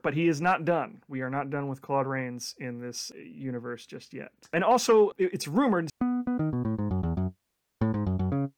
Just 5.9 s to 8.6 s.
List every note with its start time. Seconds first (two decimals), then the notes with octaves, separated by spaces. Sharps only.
6.01 B3
6.27 B3
6.39 D#3
6.53 B2
6.65 A2
6.79 G#2
6.91 F#2
7.03 E2
7.17 F#2
7.81 A2
7.94 G#2
8.07 F#2
8.19 F#2
8.32 C#3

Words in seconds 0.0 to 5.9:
But he is not done. We are not done with Claude Rains in this uh, universe just yet. And also, it's rumored.